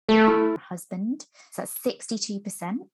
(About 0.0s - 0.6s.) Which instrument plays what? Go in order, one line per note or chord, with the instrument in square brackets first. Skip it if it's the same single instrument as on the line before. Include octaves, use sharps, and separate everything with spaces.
[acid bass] A3 [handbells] A4
[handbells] E4